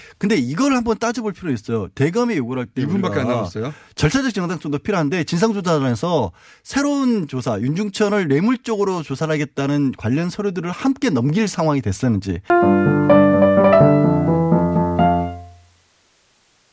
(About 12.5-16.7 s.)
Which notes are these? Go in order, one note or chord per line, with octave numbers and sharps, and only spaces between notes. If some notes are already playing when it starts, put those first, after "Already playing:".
Already playing: F4
G2
D3
G2 D5
G2
D5
G3
D5
E5
D3
F2
E3
F2
F2
F2 F5